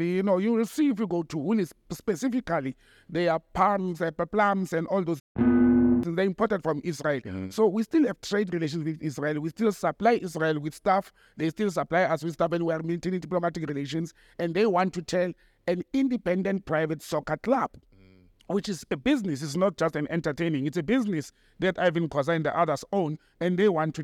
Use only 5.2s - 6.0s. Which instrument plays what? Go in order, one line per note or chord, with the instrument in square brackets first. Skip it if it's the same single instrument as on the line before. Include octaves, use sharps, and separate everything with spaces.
[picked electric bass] F1 A#2 B3